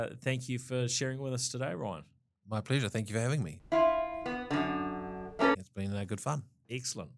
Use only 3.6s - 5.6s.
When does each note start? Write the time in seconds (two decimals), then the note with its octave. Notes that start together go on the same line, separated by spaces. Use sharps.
3.72 E4 F4
4.26 B3
4.51 F#2 D3
5.39 A3 A#3 C#4 A4 B4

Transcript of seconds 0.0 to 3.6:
thank you for sharing with us today, Ryan. My pleasure. Thank you for having me.